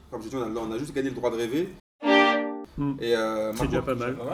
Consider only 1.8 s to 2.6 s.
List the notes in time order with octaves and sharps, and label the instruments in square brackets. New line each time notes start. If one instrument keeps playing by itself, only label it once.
[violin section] A#3 D4 G4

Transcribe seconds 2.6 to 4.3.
Mm. Et euh, c'est déjà maintenant, pas mal.